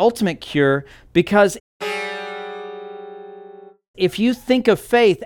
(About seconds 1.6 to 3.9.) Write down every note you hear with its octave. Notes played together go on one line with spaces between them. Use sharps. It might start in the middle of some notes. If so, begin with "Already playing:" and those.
F#3 G3 G#4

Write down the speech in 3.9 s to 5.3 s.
if you think of faith